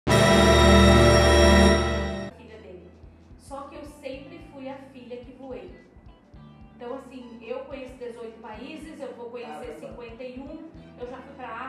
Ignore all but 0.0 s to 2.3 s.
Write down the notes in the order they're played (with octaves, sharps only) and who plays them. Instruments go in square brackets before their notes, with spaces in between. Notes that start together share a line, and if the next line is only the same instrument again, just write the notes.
[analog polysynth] D2 A#2 G3 E5 A#6